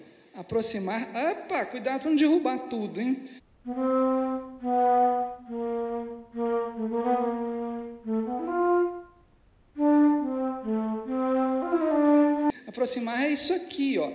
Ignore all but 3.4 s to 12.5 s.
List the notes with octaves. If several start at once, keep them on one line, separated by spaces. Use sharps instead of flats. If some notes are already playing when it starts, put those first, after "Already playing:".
B3
C4
B3
A#3
A#3
A3
A#3
B3
A#3
A3
B3
E4
F4
D4
C4
A3
C4
F4
E4
D#4
D4
D4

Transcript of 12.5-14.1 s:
Aproximar é isso aqui, ó.